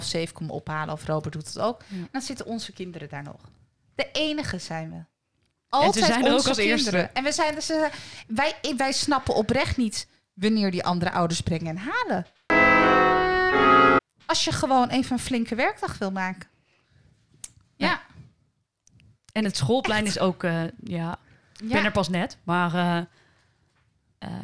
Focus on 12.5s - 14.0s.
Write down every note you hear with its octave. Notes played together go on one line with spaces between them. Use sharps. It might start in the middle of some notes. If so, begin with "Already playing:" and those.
Already playing: G#2 E3 C4 D#4 E4
F#4
C3 F#3 A3 C#4 G#4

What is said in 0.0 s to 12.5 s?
zeven kom ophalen. Of Robert doet het ook. Ja. Dan zitten onze kinderen daar nog. De enige zijn we. Altijd zijn er ook onze als eerste. kinderen. En we zijn dus, wij, wij snappen oprecht niet wanneer die andere ouders brengen en halen.